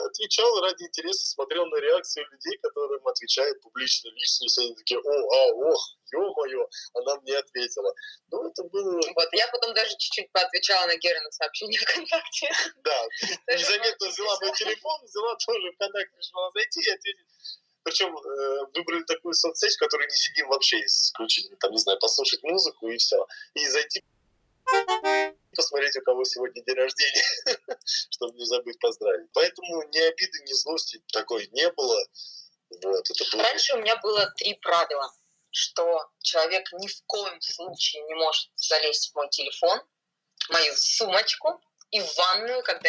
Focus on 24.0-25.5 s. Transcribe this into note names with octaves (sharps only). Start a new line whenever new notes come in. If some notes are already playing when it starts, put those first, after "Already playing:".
C5
G4 A#4
F#4 A4
D#4 G4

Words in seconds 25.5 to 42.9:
посмотреть, у кого сегодня день рождения, чтобы не забыть поздравить. Поэтому ни обиды, ни злости такой не было. Вот, это было... Раньше у меня было три правила, что человек ни в коем случае не может залезть в мой телефон, в мою сумочку и в ванную, когда